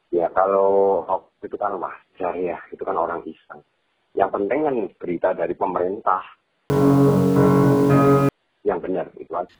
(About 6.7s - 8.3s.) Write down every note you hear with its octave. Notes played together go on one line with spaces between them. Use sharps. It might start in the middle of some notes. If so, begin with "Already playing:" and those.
Already playing: F#1
C#3
F#2
F#1
F#1
C#3